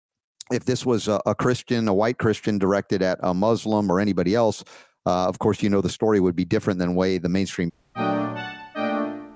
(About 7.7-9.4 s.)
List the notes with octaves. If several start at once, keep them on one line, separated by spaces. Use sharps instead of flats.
A#2 F#3 A3 D4 D#5 G5
F#5 A5
A#2 A3 D4 D#5 G5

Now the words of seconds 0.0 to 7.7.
if this was a, a, Christian, a white Christian directed at a Muslim or anybody else, uh, of course, you know the story would be different than the way the mainstream